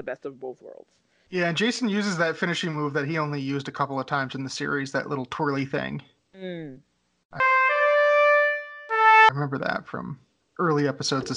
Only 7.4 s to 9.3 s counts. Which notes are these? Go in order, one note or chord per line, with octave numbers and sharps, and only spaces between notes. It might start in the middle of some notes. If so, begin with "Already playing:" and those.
Already playing: C5
D5
A4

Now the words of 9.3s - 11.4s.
remember that from early episodes of